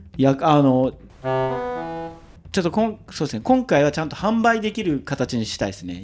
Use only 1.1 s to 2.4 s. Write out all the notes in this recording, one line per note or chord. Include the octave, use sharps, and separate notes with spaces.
C3
B3
E3